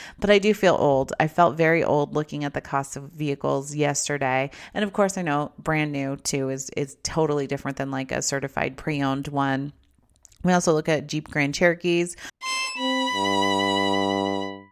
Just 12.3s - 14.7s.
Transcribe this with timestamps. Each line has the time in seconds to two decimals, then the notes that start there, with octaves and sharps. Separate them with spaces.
12.43 C6 E7
12.78 C4 B5
13.13 G2